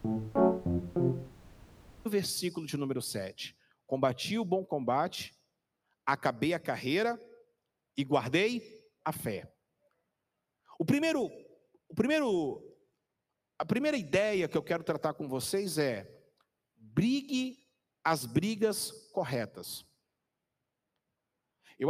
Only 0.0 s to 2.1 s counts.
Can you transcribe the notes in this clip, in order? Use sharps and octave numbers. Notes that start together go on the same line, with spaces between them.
A2
F#3 A3 C#4
F2
C3 F3